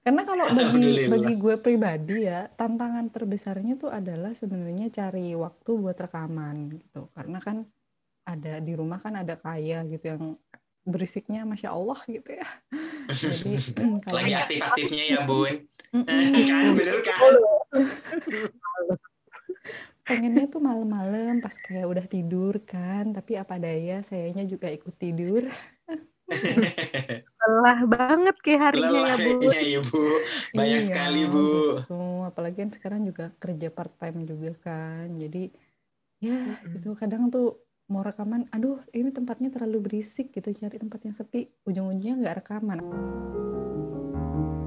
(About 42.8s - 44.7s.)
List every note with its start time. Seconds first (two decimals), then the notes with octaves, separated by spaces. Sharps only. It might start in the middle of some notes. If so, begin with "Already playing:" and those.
Already playing: F3
42.91 C2 A#4
43.12 A#3
43.33 C2 G#4
43.53 C3
43.73 D#3
43.93 C#4
44.14 D#2
44.34 D#3